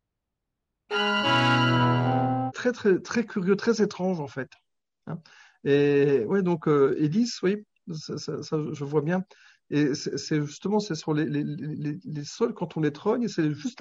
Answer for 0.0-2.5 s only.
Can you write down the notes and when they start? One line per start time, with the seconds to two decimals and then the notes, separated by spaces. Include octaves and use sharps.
0.91 G#3 G#4 B5 F6 F#6
1.24 B2 C#4 E4
1.71 E2
2.01 C4